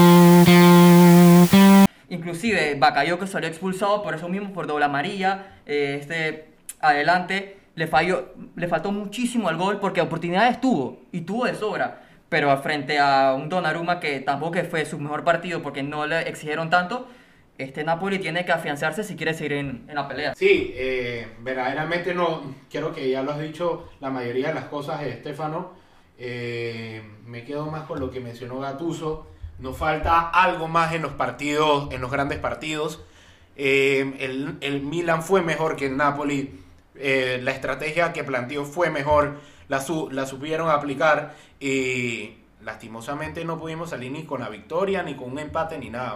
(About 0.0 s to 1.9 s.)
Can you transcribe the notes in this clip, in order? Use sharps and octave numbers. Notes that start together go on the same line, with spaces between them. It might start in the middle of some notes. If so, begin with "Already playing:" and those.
Already playing: F3
F3
G3